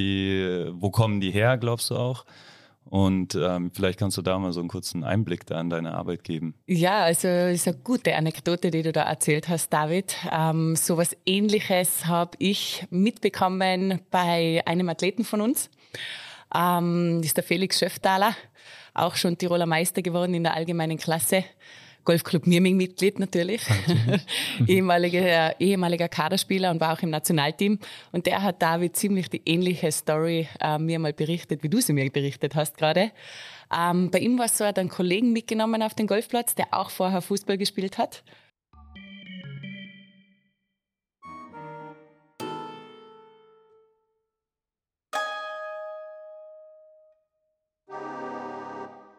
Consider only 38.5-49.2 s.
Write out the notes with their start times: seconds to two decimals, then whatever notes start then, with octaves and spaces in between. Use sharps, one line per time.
38.73 D2
38.96 G3
39.26 F#3
39.44 C#3
39.63 G3
41.23 E2 D#4 C#6
41.53 D#3 D4 A#4
42.40 B2 D#3 G#3 A4
45.13 D#5 G#5
47.89 G#2 C#3 B3 D#4 G4